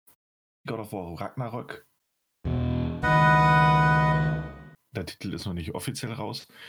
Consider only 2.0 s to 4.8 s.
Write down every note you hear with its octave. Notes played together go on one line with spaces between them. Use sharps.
E2 B2
C#2 D#3 B4 D#5 F#5